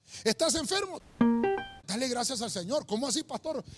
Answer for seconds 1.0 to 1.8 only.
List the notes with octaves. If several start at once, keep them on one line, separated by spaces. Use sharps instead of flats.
A#3
G4
G5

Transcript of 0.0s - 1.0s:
¿Estás enfermo?